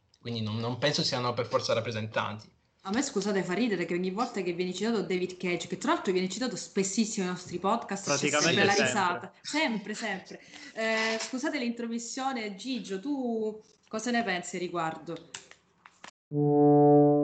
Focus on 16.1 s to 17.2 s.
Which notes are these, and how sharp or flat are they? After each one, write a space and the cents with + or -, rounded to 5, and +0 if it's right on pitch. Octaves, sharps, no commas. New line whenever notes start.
D3 -10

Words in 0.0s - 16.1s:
quindi non, non penso siano per forza rappresentanti. A me scusate fa ridere che ogni volta che viene citato David Cage, che tra l'altro viene citato spessissimo nei nostri podcast, Praticamente c'è sempre la risata. Sempre, sempre. Eh, scusate l'intromissione, Gigio, tu cosa ne pensi riguardo?